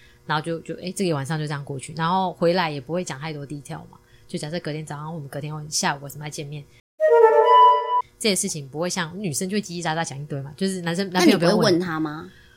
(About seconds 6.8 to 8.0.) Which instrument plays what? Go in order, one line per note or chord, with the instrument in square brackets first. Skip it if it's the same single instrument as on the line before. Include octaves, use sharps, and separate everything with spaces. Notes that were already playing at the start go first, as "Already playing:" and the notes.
[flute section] D#5
A#4
A4
D5
B5